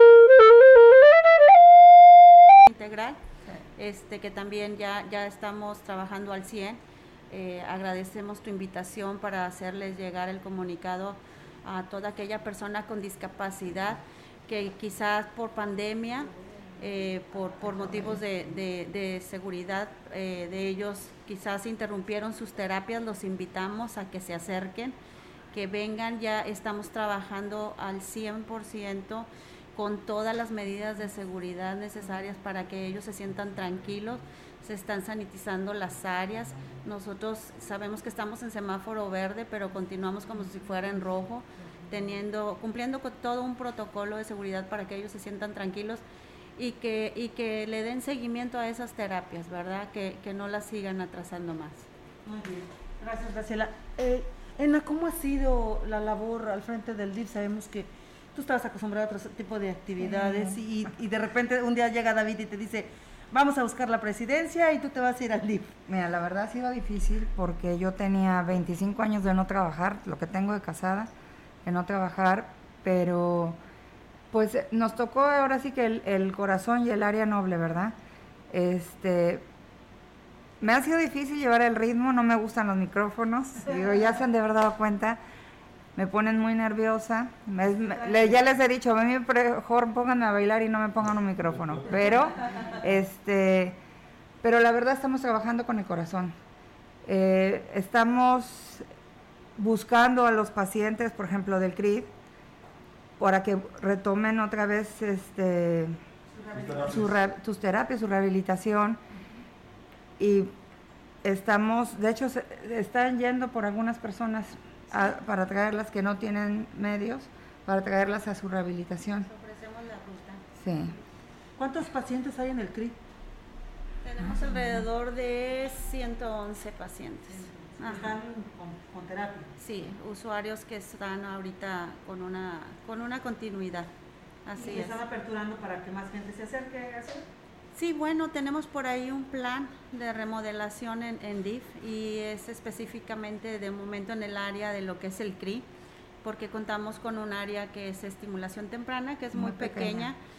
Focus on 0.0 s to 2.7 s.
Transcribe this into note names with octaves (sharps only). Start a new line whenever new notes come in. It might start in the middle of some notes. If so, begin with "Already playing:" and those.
Already playing: A#4
C5
A4
A#4
C5
A#4
C5
D5
E5
E5
D5
G5
F5
G5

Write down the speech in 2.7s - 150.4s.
Integral, este que también ya, ya estamos trabajando al 100. Eh, agradecemos tu invitación para hacerles llegar el comunicado a toda aquella persona con discapacidad que quizás por pandemia eh, por, por, motivos de, seguridad eh, de ellos, quizás interrumpieron sus terapias, los invitamos a que se acerquen, que vengan, ya estamos trabajando al 100% con todas las medidas de seguridad necesarias para que ellos se sientan tranquilos. Se están sanitizando las áreas. Nosotros sabemos que estamos en semáforo verde, pero continuamos como si fuera en rojo, teniendo, cumpliendo con todo un protocolo de seguridad para que ellos se sientan tranquilos y que, y que le den seguimiento a esas terapias, ¿verdad? Que, que no las sigan atrasando más. Muy bien. Gracias, Graciela. Eh, Ena, ¿cómo ha sido la labor al frente del DIF? Sabemos que tú estabas acostumbrado a otro tipo de actividades y, y, de repente un día llega David y te dice, vamos a buscar la presidencia y tú te vas a ir al DIF. Mira, la verdad ha sido difícil porque yo tenía 25 años de no trabajar, lo que tengo de casada, de no trabajar, pero pues nos tocó ahora sí que el, el corazón y el área noble, ¿verdad? Este, me ha sido difícil llevar el ritmo, no me gustan los micrófonos, digo, ya se han de haber dado cuenta, me ponen muy nerviosa, me, me, ya les he dicho, a mí mejor pónganme a bailar y no me pongan un micrófono, pero, este, pero la verdad estamos trabajando con el corazón, eh, estamos buscando a los pacientes, por ejemplo, del CRID, para que retomen otra vez este, su, sus terapias, su rehabilitación y estamos, de hecho, se, están yendo por algunas personas a, para traerlas que no tienen medios, para traerlas a su rehabilitación. Ofrecemos la ruta. Sí. ¿Cuántos pacientes hay en el CRI? Tenemos alrededor de 111 pacientes. Están con, con, terapia. Sí, usuarios que están ahorita con una con una continuidad. Así y es. están aperturando para que más gente se acerque a eso. Sí, bueno, tenemos por ahí un plan de remodelación en, en, DIF y es específicamente de momento en el área de lo que es el CRI, porque contamos con un área que es estimulación temprana, que es muy, muy pequeña, pequeña,